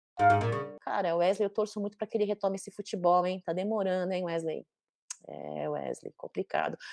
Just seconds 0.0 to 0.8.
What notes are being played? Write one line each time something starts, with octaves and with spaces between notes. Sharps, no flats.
G#2 F5
G#2
A#2
C#3